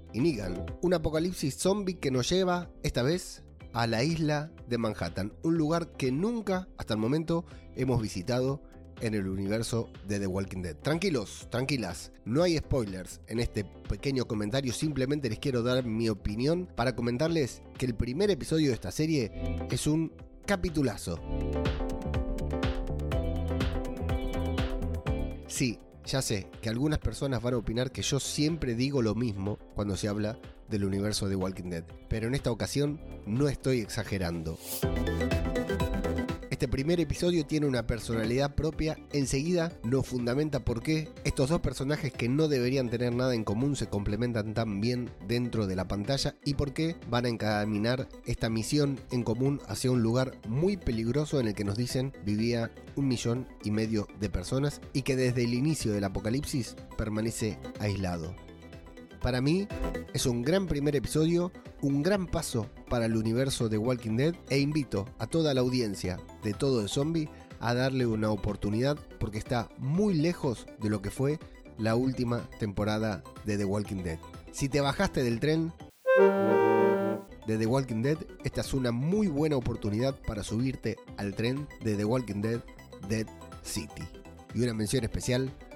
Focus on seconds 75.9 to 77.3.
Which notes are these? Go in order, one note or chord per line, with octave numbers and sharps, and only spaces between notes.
C5
G3 G4 A#4
A2
G4 A#4
A2
G3
A2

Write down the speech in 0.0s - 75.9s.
y Negan, un apocalipsis zombie que nos lleva, esta vez, a la isla de Manhattan, un lugar que nunca, hasta el momento, hemos visitado en el universo de The Walking Dead. Tranquilos, tranquilas, no hay spoilers en este pequeño comentario, simplemente les quiero dar mi opinión para comentarles que el primer episodio de esta serie es un capitulazo. Sí, ya sé que algunas personas van a opinar que yo siempre digo lo mismo cuando se habla del universo de Walking Dead, pero en esta ocasión no estoy exagerando. Este primer episodio tiene una personalidad propia, enseguida nos fundamenta por qué estos dos personajes que no deberían tener nada en común se complementan tan bien dentro de la pantalla y por qué van a encaminar esta misión en común hacia un lugar muy peligroso en el que nos dicen vivía un millón y medio de personas y que desde el inicio del apocalipsis permanece aislado. Para mí es un gran primer episodio, un gran paso para el universo de Walking Dead e invito a toda la audiencia de Todo de Zombie a darle una oportunidad porque está muy lejos de lo que fue la última temporada de The Walking Dead. Si te bajaste del tren